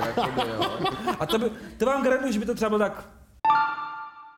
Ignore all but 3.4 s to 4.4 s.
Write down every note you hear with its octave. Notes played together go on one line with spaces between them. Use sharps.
A5
D6
F6